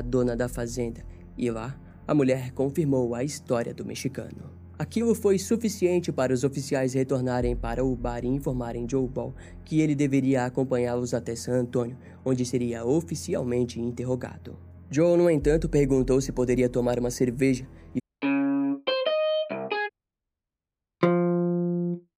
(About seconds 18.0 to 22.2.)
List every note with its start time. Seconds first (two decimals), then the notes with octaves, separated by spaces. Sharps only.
18.23 C#3
18.88 C5
19.06 D#5
19.51 C2
19.72 G#4
21.03 F3